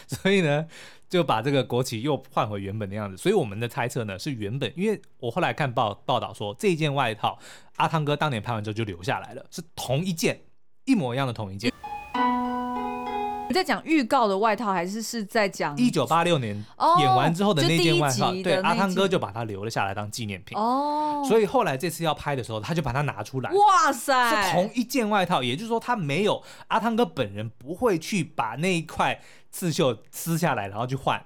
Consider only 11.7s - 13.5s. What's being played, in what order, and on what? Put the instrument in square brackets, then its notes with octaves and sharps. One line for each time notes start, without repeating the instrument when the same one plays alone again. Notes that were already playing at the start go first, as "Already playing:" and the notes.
Already playing: [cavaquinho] D5
G#5
[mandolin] B3 [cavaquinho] B5
[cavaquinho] B5
G#4
G#4